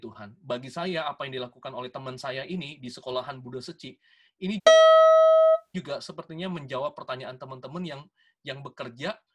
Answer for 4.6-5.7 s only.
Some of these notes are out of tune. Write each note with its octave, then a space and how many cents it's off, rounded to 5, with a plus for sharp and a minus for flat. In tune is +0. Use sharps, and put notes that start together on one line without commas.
E5 -45